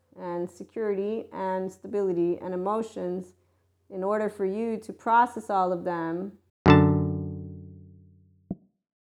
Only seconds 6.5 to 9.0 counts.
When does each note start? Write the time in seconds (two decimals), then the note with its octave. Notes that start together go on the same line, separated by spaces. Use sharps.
6.66 F#2 D3 A5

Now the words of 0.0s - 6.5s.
and security and stability and emotions. In order for you to process all of them,